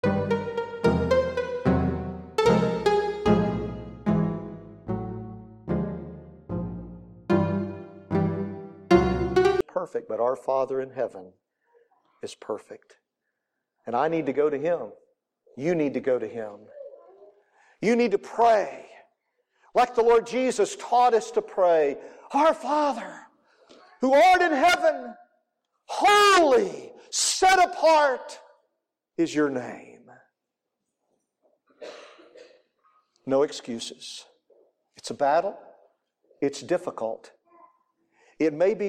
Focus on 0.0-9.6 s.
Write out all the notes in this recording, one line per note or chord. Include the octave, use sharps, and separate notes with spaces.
G#1 G2 D#3 G3 B4
A#4
A#4
E2 C3 F3 G#3 A#4
C5
B4
E2 C3 D#3 F#3
A4
C2 C3 F3 G#3 A#4
G#4
B1 A2 F3 G#3 G#4
G#1 G#2 E3 G#3
A1 A2 F#3
D#2 D3 F3 G#3
A#1 G#2 F3
G2 E3 G3 F4
G2 E3 G3
C#2 B2 F#3 F4
F#4
G4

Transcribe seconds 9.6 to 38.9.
perfect, but our Father in heaven is perfect. And I need to go to Him. You need to go to Him. You need to pray like the Lord Jesus taught us to pray. Our Father, who art in heaven, holy, set apart is your name. No excuses. It's a battle. It's difficult. It may be